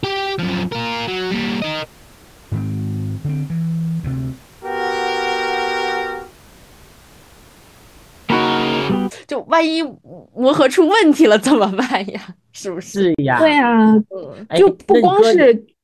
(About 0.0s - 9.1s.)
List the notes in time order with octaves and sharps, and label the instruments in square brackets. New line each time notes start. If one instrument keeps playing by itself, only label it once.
[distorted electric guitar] G4 G5
F#2 F3
F4 A#4
F#3
G3 A#3
A#4 D#5
[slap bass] G#2 D#3 C4
D3 C4
E3
D2 C3
[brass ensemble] B3 F#4 G4 A#4
[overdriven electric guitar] C#3 A#4 [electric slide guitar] A#3 D#4 [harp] F#4 B5
[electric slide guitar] G3 B3 G4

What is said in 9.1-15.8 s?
就万一磨合出问题了怎么办呀？是不是？是呀。对啊，嗯，哎就不光是